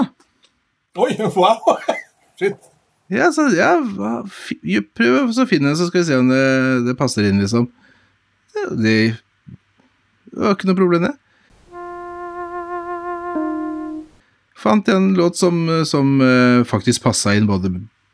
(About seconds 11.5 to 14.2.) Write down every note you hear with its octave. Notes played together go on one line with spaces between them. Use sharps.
F4
D#4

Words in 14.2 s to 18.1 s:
Fant en låt som, som eh, faktisk passa inn både